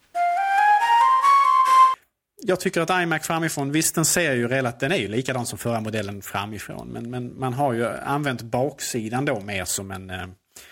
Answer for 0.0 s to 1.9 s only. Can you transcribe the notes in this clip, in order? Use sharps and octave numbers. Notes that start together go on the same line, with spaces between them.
F5
G5
G#5
A#5
C6
C#6
C6
C6